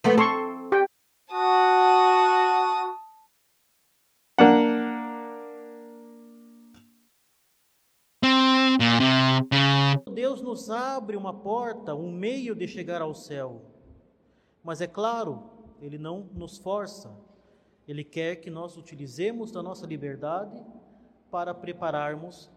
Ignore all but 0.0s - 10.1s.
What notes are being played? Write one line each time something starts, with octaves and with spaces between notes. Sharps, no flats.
F3 A3 B3
C4 A4 C6 C#6
G4 G5
F#4 A5 D#6
A#3 D4 F#5
C4
A#2
C3
C#3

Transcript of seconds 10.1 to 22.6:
Deus nos abre uma porta, um meio de chegar ao céu. Mas é claro, Ele não nos força. Ele quer que nós utilizemos da nossa liberdade para prepararmos